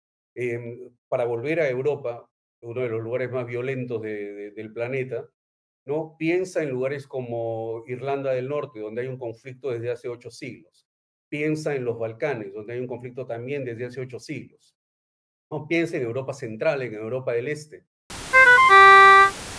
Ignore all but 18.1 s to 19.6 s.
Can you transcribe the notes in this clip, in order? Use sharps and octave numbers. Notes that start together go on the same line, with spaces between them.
C5
B4
C6
G4